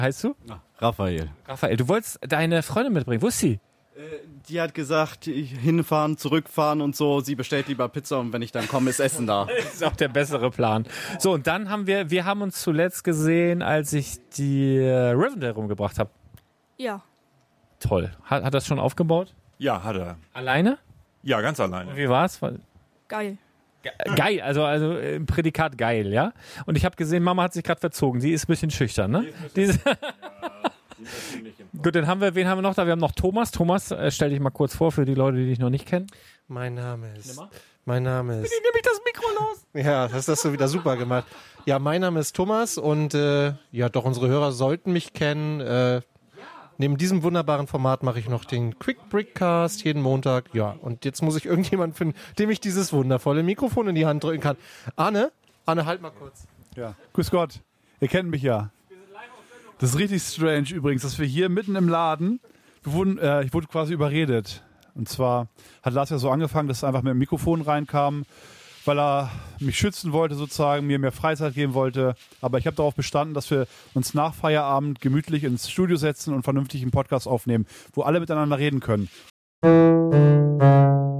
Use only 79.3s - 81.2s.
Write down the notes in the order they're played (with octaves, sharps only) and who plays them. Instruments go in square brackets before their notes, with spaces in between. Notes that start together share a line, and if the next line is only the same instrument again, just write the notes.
[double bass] E3
D3
C#3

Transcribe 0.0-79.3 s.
Wie heißt du? Raphael. Raphael. Du wolltest deine Freundin mitbringen. Wo ist sie? Die hat gesagt, hinfahren, zurückfahren und so. Sie bestellt lieber Pizza und wenn ich dann komme, ist Essen da. Das ist auch der bessere Plan. So, und dann haben wir, wir haben uns zuletzt gesehen, als ich die äh, Rivendell rumgebracht habe. Ja. Toll. Hat, hat das schon aufgebaut? Ja, hat er. Alleine? Ja, ganz alleine. Wie war's? Geil. Ge- Geil, also also äh, im Prädikat geil, ja. Und ich habe gesehen, Mama hat sich gerade verzogen. Die ist ein bisschen schüchtern, ne? Die ist Gut, dann haben wir, wen haben wir noch da? Wir haben noch Thomas. Thomas, äh, stell dich mal kurz vor für die Leute, die dich noch nicht kennen. Mein Name ist. Mein Name ist. Nehme ich das Mikro los? Ja, das hast du wieder super gemacht. Ja, mein Name ist Thomas und äh, ja, doch unsere Hörer sollten mich kennen. Äh, neben diesem wunderbaren Format mache ich noch den Quick Brickcast jeden Montag. Ja, und jetzt muss ich irgendjemanden finden, dem ich dieses wundervolle Mikrofon in die Hand drücken kann. Arne, Arne, halt mal kurz. Ja. Grüß Gott. Ihr kennt mich ja. Das ist richtig strange übrigens, dass wir hier mitten im Laden, wir wurden, äh, ich wurde quasi überredet. Und zwar hat Lars ja so angefangen, dass er einfach mit dem Mikrofon reinkam, weil er mich schützen wollte sozusagen, mir mehr Freizeit geben wollte. Aber ich habe darauf bestanden, dass wir uns nach Feierabend gemütlich ins Studio setzen und vernünftig einen Podcast aufnehmen, wo alle miteinander reden können.